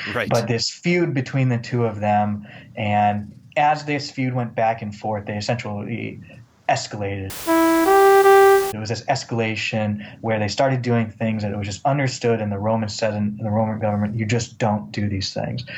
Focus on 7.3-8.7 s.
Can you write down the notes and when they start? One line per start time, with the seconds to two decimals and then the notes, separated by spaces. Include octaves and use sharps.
7.47 E4
7.86 G4
8.24 G4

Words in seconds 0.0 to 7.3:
Right. But this feud between the two of them, and as this feud went back and forth, they essentially escalated.